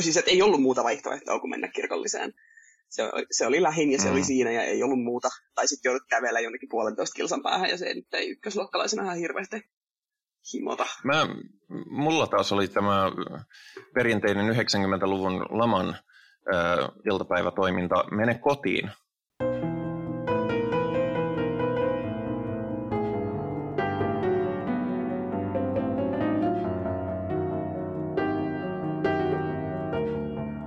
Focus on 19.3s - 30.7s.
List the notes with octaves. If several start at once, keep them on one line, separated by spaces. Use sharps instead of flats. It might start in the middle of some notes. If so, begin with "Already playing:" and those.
B1 C5
E3
E3
B1
A2 B4
B1 A#4
E3 B4
B1 C5
E3 B4
B1 A#4
B1 B4
B4
B1 C5
A2
B1
A2
B1
A1 G#4
G2
D3
D3
G2 G4
A1 G4
F#3 F#4
F#3
F#3 B3
F#3
F#3
G2
G2 C4
A1 C4
F#3 C#4
D4
A1 D#4
F#3 F4
F#2
F#2
F#2
D#3 F#4
F#2
F#3
D#3
G#1 G4
G#1
F#3
D#3
F#2 G4
F#4
D#3
G4
G#1
F#3
D2 A#4
D2
D2